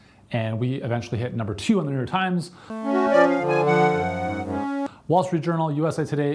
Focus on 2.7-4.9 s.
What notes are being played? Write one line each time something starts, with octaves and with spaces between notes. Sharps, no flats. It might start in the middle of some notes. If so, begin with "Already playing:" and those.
Already playing: A3
C#4
F#4
F3 D5
F5
D3
G#5
F3 F#5
F#2
G#2
C#4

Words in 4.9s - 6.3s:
Wall Street Journal, USA Today.